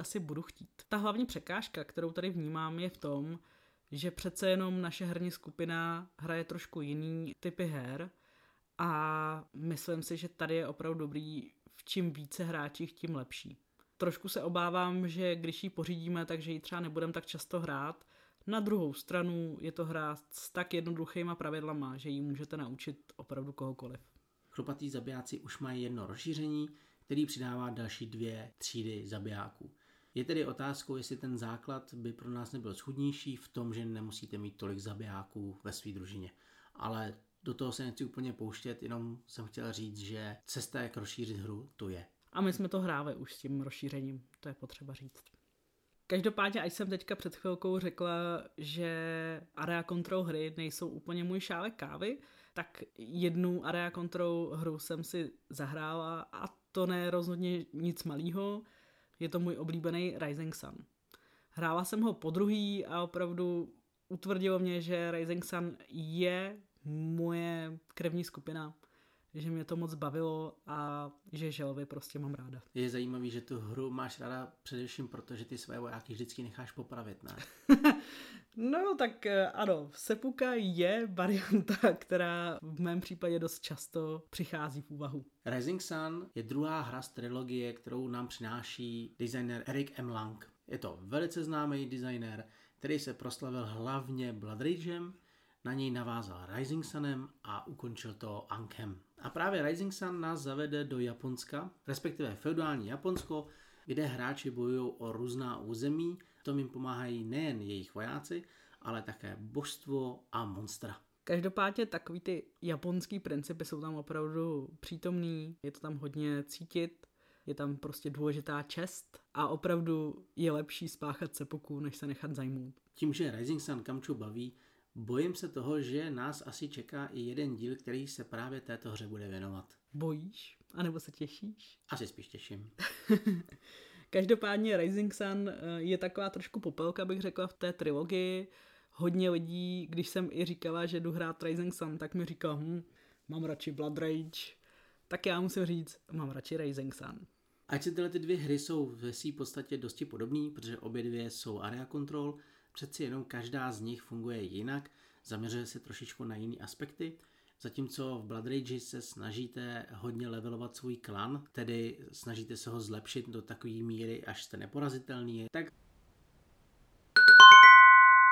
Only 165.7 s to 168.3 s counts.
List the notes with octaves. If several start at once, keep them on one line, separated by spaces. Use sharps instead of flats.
F#6
F#6
C6
C#7
B6